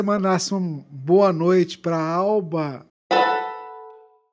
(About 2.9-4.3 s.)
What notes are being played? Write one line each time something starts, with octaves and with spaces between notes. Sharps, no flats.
A4 B4 F#5 B5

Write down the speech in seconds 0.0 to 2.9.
mandasse uma boa noite para Alba